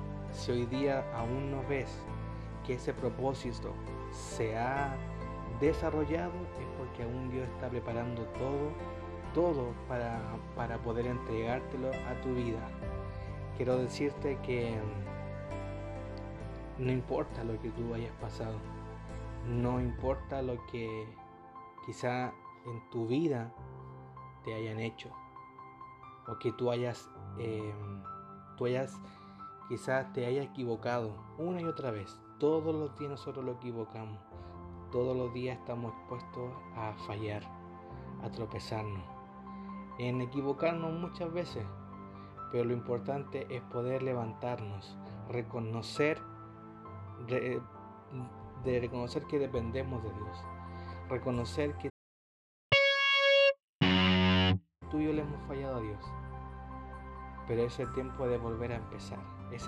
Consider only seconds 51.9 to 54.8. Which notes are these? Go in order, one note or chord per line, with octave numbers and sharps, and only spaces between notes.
C#5
F#2